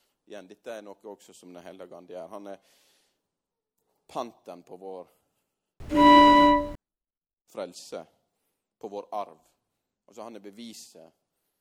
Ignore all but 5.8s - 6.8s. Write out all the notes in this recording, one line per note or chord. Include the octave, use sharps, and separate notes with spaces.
D4 B5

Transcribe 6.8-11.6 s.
frelse, på vår arv. Altså Han er beviset